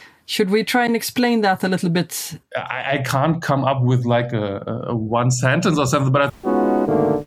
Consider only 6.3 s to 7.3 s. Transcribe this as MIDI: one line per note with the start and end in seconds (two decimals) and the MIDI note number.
6.45 6.85 56
6.45 6.85 59
6.45 6.85 61
6.45 6.85 63
6.45 6.85 65
6.45 6.85 66
6.87 7.16 44
6.87 7.16 47
6.87 7.16 50
6.87 7.16 51
6.87 7.16 57
6.87 7.16 58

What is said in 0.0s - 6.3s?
Should we try and explain that a little bit? I, I can't come up with like a, a, one sentence or something, but I